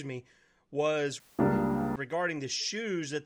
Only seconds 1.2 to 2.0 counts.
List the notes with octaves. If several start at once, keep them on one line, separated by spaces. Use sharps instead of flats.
C#2 C#3 G3 A#3 D4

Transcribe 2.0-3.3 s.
regarding the shoes that